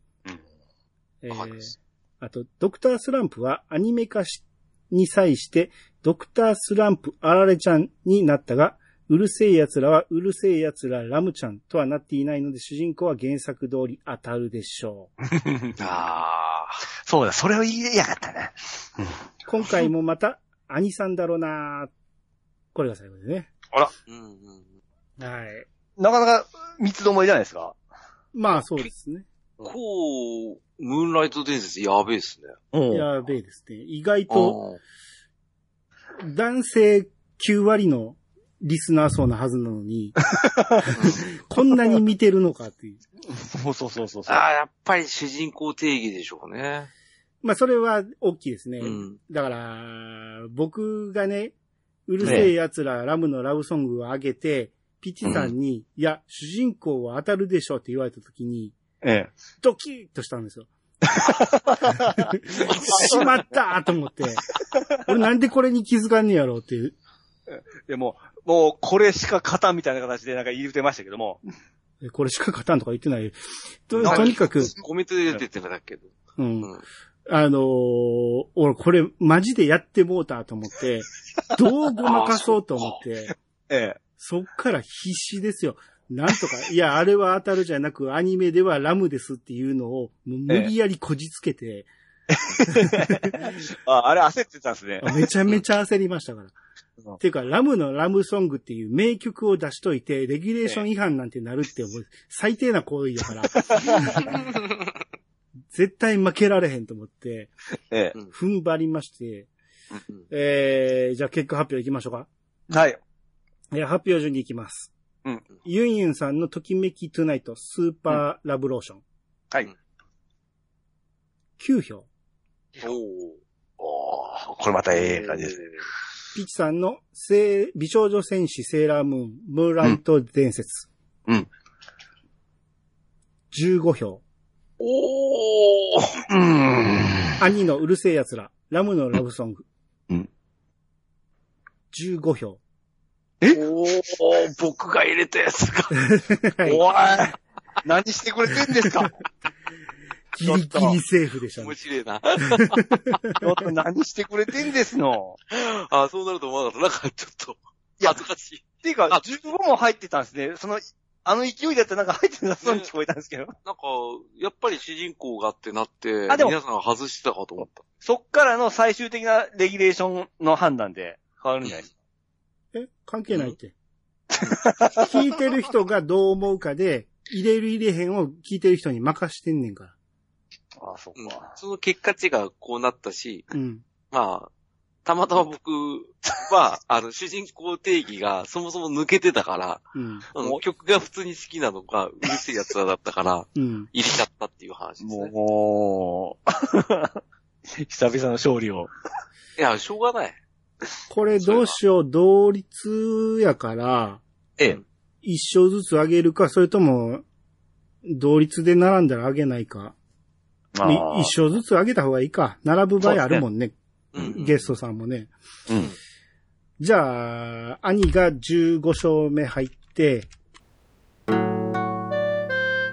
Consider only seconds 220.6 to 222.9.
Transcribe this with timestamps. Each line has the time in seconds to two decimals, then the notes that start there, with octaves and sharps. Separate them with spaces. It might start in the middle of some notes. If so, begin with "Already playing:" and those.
221.28 A2 F#3
221.74 F#4
222.11 D5
222.49 C5